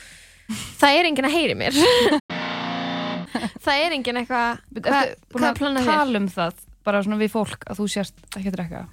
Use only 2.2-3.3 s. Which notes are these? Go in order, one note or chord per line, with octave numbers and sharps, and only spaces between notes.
F2 A#2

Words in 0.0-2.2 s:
það er engin að heyri mér.